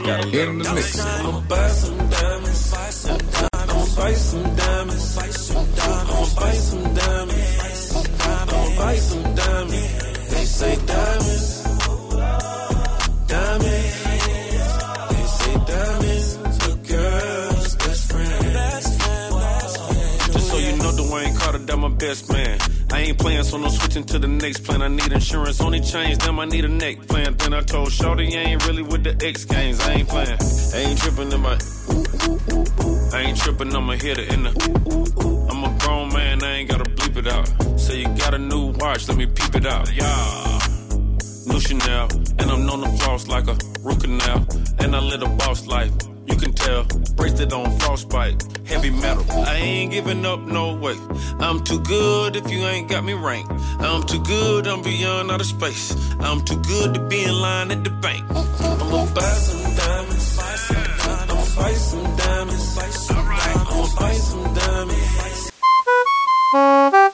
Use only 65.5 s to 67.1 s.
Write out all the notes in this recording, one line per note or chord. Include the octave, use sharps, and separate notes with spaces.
C6
B4
C#6
C6
C#4
G4